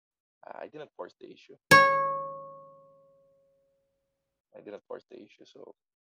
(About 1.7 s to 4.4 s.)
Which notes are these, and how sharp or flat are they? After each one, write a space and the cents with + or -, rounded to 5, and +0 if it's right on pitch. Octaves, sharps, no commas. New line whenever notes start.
C#5 -15